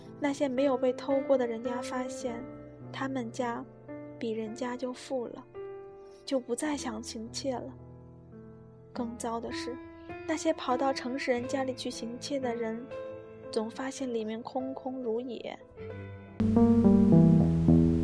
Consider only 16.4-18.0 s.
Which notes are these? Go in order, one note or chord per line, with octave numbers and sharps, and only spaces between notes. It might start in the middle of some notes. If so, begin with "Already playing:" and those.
Already playing: G2 A3
A#3
G3
E3
E2
E2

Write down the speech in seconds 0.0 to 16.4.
那些没有被偷过的人家发现，他们家比人家就富了，就不再想行窃了。更糟的是，那些跑到城市人家里去行窃的人，总发现里面空空如也，